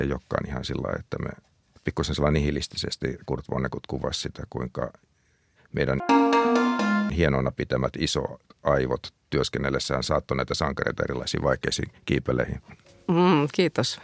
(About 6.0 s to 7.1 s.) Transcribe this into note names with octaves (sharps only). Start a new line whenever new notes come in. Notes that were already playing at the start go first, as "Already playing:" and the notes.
Already playing: F4
A#3 C#4
A#3
B3
F4
G#3 F4